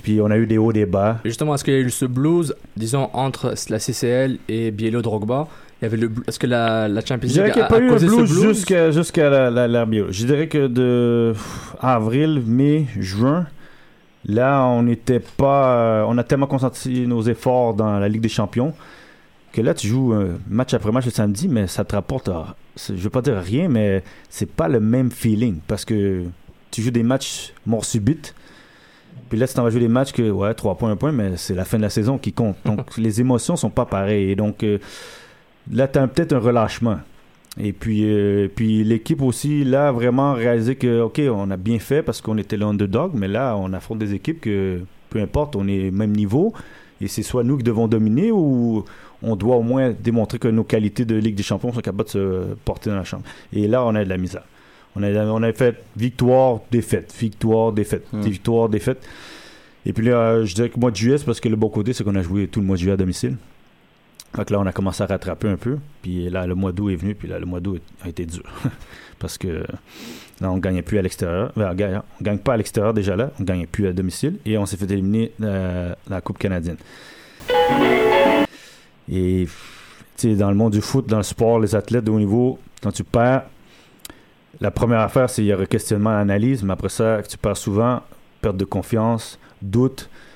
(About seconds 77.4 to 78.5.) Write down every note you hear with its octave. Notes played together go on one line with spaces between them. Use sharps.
B4 G#5
B2 D3 B3 C#4
F#4 A4 C#5 E5 F5
A4
G#4 C#5 E5 A5
G#3 C#4 D4 E4 G#4 A4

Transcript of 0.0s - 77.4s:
Puis on a eu des hauts, des bas. Et justement, est-ce qu'il y a eu ce blues, disons, entre la CCL et Bielo Drogba? Il y avait le Est-ce que la, la Champions Je dirais League qu'il n'y a a, pas eu causé blues jusqu'à jusqu'à la, la, la. Je dirais que de avril, mai, juin, là, on n'était pas. euh, on a tellement concentré nos efforts dans la Ligue des Champions que là, tu joues euh, match après match le samedi, mais ça te rapporte. à- c'est- je veux pas dire rien, mais c'est pas le même feeling parce que tu joues des matchs mort subite. Puis là, tu t'en vas jouer des matchs que, ouais, 3 points, 1 point, mais c'est la fin de la saison qui compte. Donc, les émotions sont pas pareilles. Et donc, euh, là, tu as peut-être un relâchement. Et puis, euh, puis l'équipe aussi, là, a vraiment réalisé que, OK, on a bien fait parce qu'on était l'underdog, mais là, on affronte des équipes que, peu importe, on est au même niveau. Et c'est soit nous qui devons dominer ou on doit au moins démontrer que nos qualités de Ligue des Champions sont capables de se porter dans la chambre. Et là, on a de la misère. On a, on fait victoire, défaite, victoire, défaite, Hmm. victoire, défaite. Et puis là, je dirais que le mois de juillet, c'est parce que le bon côté, c'est qu'on a joué tout le mois de juillet à domicile. Que là, on a commencé à rattraper un peu. Puis là, le mois d'août est venu. Puis là, le mois d'août a été dur. Parce que là, on gagnait plus à l'extérieur. Ben, on on gagne pas à l'extérieur déjà là. On gagnait plus à domicile. Et on s'est fait éliminer euh, la Coupe canadienne.